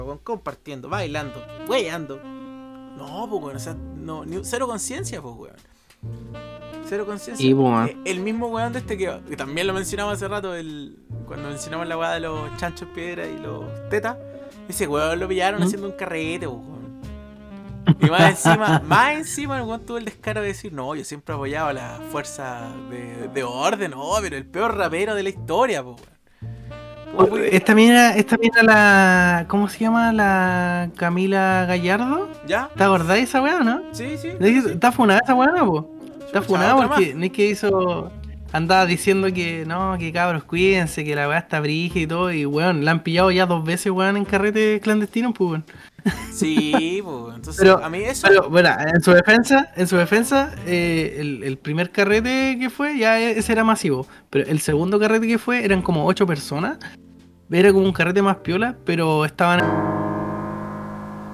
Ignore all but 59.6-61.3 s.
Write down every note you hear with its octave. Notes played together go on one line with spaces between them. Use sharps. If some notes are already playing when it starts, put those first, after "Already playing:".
Already playing: G#1 G#2 E3 G6